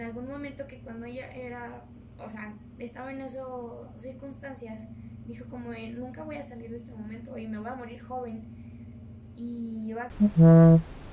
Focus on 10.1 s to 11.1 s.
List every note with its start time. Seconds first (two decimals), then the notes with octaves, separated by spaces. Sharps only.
10.20 G#3
10.36 E3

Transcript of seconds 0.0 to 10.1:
algún momento que cuando ella era, o sea, estaba en esas circunstancias, dijo como nunca voy a salir de este momento y me voy a morir joven. Y va